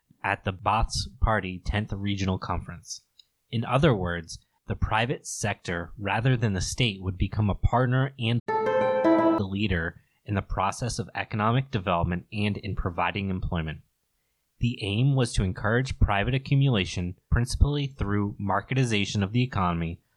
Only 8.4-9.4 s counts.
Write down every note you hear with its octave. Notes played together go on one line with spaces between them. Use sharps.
A4
C5
G5
E4
E4